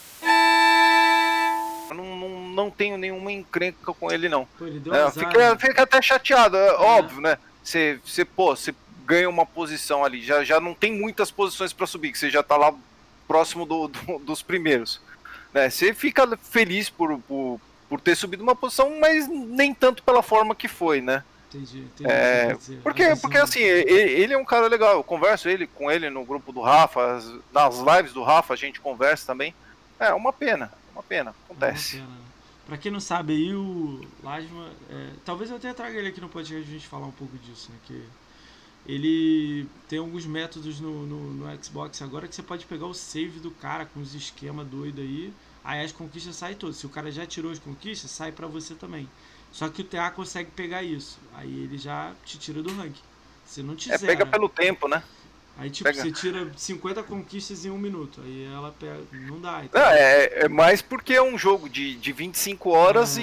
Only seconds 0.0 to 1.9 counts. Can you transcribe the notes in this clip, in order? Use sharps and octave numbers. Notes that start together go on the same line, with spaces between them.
E4 A5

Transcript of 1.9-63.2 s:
Eu não, não, não tenho nenhuma encrenca com ele, não. Pô, ele deu É, fica, né? fica até chateado, é óbvio, né? Você, você, pô, você ganha uma posição ali, já, já não tem muitas posições pra subir, que você já tá lá próximo do, do- dos primeiros. Né? Você fica feliz por, por, por ter subido uma posição, mas nem tanto pela forma que foi, né? Entendi, entendi. É. Porque, porque assim, ele, ele é um cara legal, eu converso ele, com ele no grupo do Rafa, as- nas lives do Rafa a gente conversa também. É uma pena, uma pena, acontece. É uma pena? Pra quem não sabe aí, o Lasma. é, talvez eu até traga ele aqui no podcast pra gente falar um pouco disso, né? Que ele tem alguns métodos no, no, no Xbox agora que você pode pegar o save do cara com os esquemas doidos aí. Aí as conquistas saem todas. Se o cara já tirou as conquistas, sai pra você também. Só que o TA consegue pegar isso. Aí ele já te tira do ranking. Se não te É, zera. pega pelo tempo, né? Aí tipo, pega. você tira 50 conquistas em um minuto. Aí ela pega. Não dá. Então, Não, é, é mais porque é um jogo de, de 25 horas É.